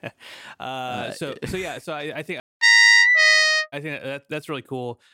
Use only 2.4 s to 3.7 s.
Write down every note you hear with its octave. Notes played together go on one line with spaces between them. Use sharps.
A#5 B6
D#5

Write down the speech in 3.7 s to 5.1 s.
I think that that's really cool.